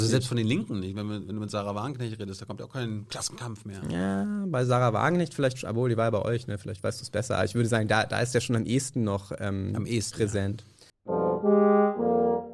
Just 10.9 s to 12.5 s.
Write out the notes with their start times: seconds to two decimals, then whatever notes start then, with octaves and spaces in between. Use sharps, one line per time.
11.07 F2 G#2 B2 F3 G3
11.44 G#3 G4
11.97 F2 G3 A#3